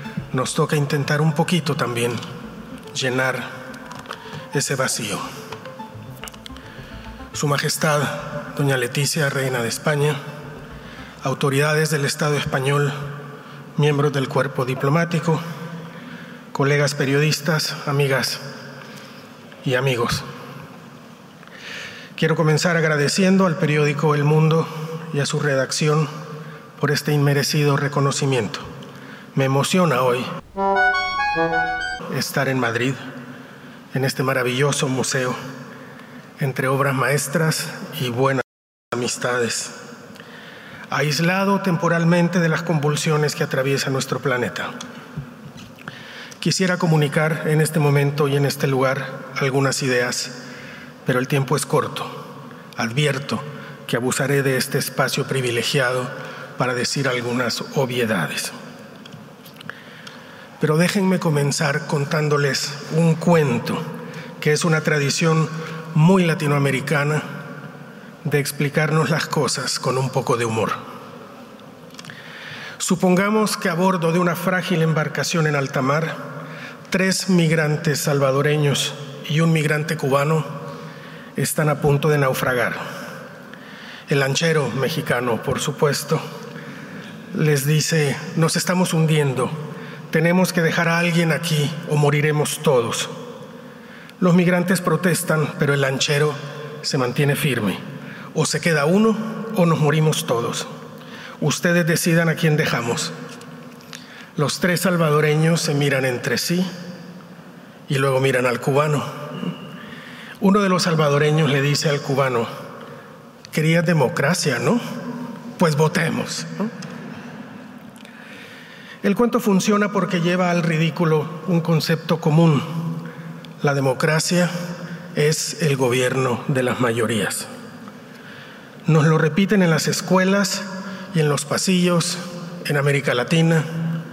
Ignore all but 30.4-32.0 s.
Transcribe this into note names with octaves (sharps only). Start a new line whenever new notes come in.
G3
F#5
C#6
G#5
E3
F#5
F#5
G6